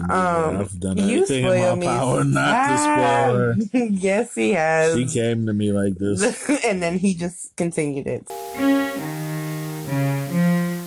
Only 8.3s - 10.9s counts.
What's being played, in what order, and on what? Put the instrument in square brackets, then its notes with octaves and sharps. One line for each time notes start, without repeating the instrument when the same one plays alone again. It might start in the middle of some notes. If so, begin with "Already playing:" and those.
Already playing: [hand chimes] G4 A#4 F5 G#5
[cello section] C#4
D#3
C#3
F3